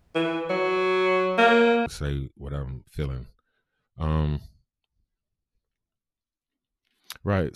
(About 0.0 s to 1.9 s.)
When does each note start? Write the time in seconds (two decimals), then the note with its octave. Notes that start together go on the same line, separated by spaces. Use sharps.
0.15 E3
0.50 F#3
1.38 A#3